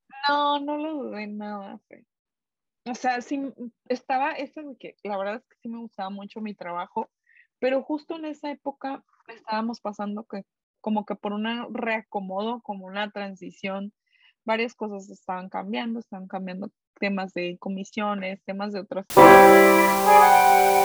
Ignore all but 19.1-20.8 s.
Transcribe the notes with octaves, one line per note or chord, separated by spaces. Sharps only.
G3 E4 G4 C5 C#5 D6
E4 D5
G#4 D5
F#5 G5